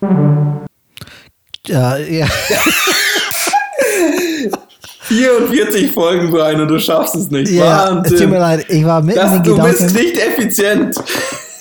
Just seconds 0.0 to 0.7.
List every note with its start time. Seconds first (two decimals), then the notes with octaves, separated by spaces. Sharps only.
0.02 G3
0.08 F#3
0.14 D3